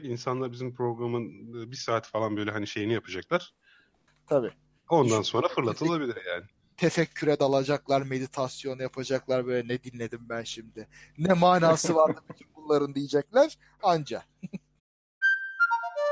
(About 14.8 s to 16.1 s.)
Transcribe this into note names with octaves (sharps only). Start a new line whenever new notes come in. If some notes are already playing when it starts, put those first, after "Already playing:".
G6
F6
A#5
F5
D5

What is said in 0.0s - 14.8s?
İnsanlar bizim programın e, bir saat falan böyle hani şeyini yapacaklar. Tabii. Ondan sonra fırlatılabilir yani. Tefekküre dalacaklar, meditasyon yapacaklar böyle ne dinledim ben şimdi. Ne manası vardı bütün bunların diyecekler anca.